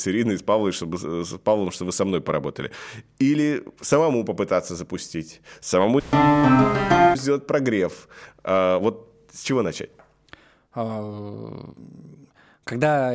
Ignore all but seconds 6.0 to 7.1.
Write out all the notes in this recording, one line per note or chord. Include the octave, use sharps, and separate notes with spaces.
D3 D4
C3 C4
G#3
G3
F3 F4